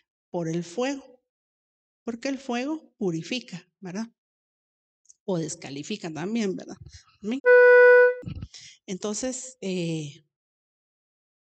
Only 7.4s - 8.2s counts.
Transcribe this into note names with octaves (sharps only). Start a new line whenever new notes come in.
B4